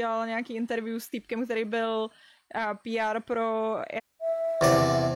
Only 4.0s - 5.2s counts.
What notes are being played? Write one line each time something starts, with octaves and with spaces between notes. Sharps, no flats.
E5
E2 C3 D5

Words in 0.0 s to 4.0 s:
dělala nějaký interview s týpkem, který byl PR pro